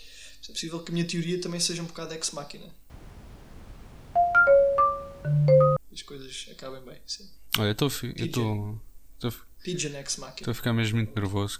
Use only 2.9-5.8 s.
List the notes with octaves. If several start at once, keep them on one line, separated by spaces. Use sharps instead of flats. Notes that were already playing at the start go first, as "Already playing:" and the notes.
F5
F6
C#5
D6
D3
C5
D#6